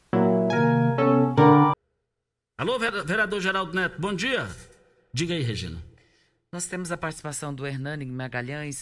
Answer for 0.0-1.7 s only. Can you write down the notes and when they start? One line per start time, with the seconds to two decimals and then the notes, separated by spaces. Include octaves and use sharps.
0.13 A#2 F#3 E4
0.50 C3 D#3 A#3 A#4 G#5
0.98 C3 B3 C#4 A4
1.37 D3 A#4 G5 B5 D6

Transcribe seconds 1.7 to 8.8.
Alô, vereador Geraldo Neto, bom dia. Diga aí, Regina. Nós temos a participação do Hernani Magalhães.